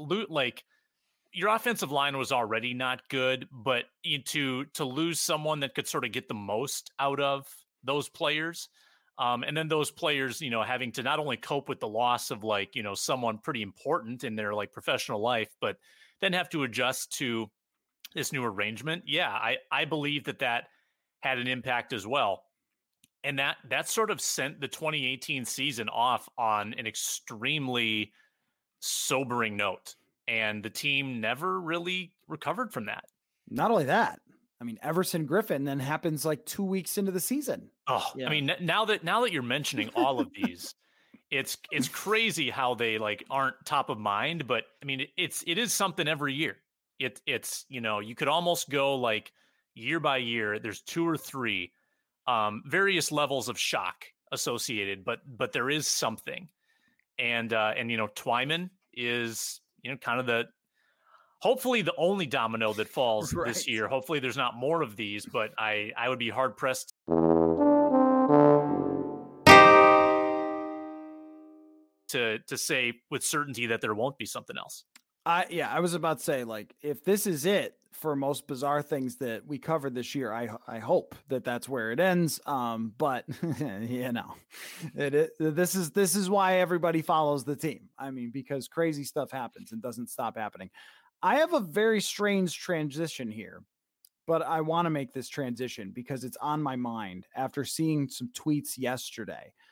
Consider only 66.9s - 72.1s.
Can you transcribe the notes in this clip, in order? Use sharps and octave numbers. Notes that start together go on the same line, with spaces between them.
E2
D4
C4
D3
F#1
D#4 G4 C5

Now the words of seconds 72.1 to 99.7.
to to say with certainty that there won't be something else I yeah, I was about to say like if this is it for most bizarre things that we covered this year, I I hope that that's where it ends. Um, but you know, it, it this is this is why everybody follows the team. I mean, because crazy stuff happens and doesn't stop happening. I have a very strange transition here, but I want to make this transition because it's on my mind after seeing some tweets yesterday.